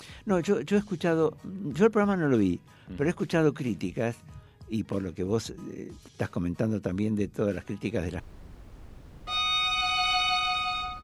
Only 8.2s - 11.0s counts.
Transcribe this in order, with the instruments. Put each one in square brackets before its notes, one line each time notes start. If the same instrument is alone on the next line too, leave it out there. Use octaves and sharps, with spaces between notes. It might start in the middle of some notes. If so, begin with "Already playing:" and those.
[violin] F#5 [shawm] D#6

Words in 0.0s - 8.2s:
no, yo yo he escuchado, yo el programa no lo vi, Mm. pero he escuchado críticas y por lo que vos eh, estás comentando también de todas las críticas de la